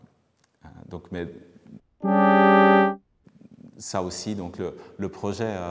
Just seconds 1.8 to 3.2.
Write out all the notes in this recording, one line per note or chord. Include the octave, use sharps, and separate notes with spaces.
G3 C#4 D4 G4 G#4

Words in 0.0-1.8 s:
donc, mais